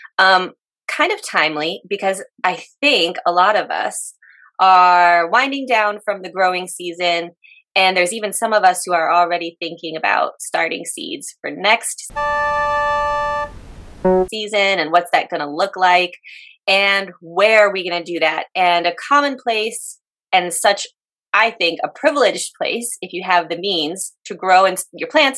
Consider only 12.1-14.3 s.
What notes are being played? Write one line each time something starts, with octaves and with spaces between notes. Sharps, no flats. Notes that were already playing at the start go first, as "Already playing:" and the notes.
D5 A5
F#3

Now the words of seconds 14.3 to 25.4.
season and what's that going to look like and where are we going to do that. And a commonplace and such, I think, a privileged place if you have the means to grow in your plants